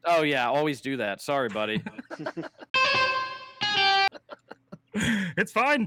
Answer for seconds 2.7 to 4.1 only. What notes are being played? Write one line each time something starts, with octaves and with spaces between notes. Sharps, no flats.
C5
C#5
C5
G#4
G4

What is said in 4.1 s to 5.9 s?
It's fine.